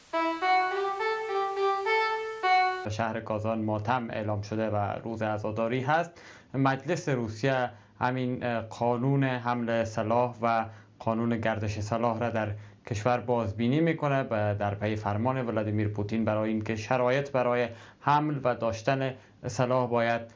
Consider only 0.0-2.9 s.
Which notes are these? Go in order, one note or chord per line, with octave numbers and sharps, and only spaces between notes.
E4
F#4
G4
A4
G4
G4
A4
F#4